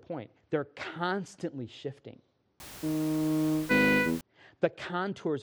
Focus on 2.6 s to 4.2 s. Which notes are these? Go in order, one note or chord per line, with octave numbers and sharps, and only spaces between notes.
D#3
G#1 B4
E2